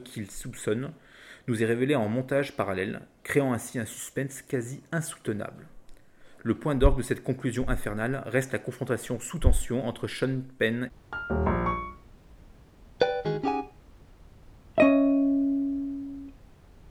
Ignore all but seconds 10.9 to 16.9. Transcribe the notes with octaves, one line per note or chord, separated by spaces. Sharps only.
F6
D#1
A#1
C#6
B4 D5 G5
D#3 E3 G#3 F#4 G#4
C#4 D#4 G4 G#4 F#5 G#5
C#4 D#5 E5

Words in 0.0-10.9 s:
qu'ils soupçonnent nous est révélé en montage parallèle, créant ainsi un suspense quasi insoutenable. Le point d'orgue de cette conclusion infernale reste la confrontation sous tension entre Sean Penn